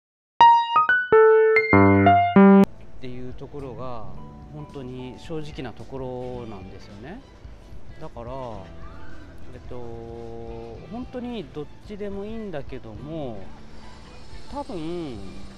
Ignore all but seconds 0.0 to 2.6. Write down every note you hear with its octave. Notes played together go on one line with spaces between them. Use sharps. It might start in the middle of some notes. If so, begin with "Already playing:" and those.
A#5
D#6
F#6
A4
C7
G2
F5
G3